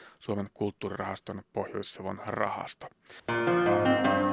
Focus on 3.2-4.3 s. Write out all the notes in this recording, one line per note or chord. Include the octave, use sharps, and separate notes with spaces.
A#2
F3
G#2
C4
G2